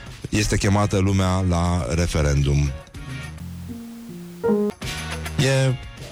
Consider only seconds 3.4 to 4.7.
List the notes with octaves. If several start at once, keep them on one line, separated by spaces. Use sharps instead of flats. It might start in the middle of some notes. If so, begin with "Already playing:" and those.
Already playing: F1
A#3
F3
A#4
G#3 G#4